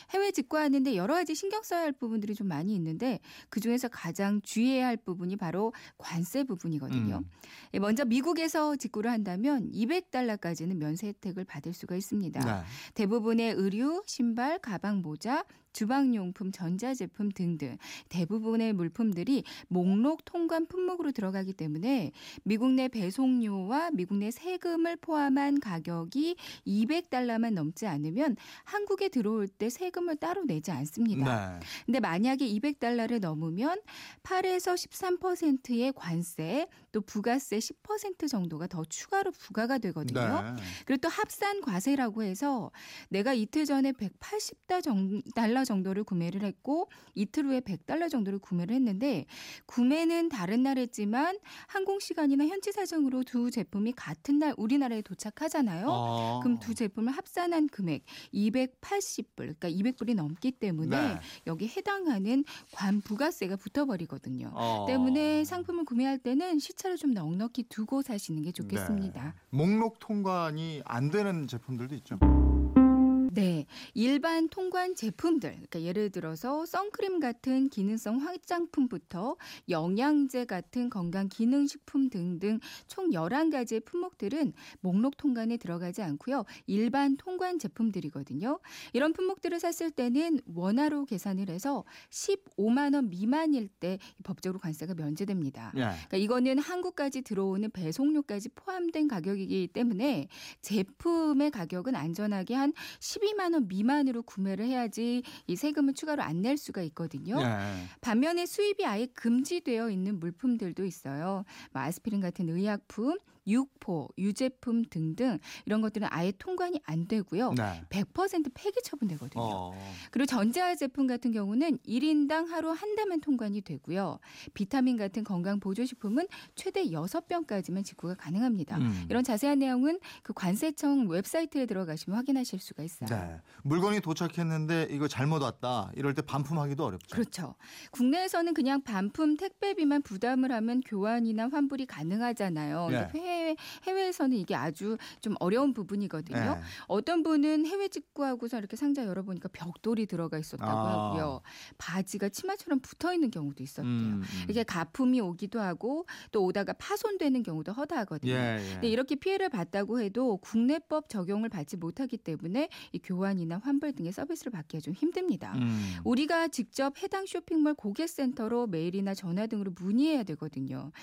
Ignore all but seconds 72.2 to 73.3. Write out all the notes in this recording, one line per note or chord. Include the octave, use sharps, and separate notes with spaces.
C2 D4
C4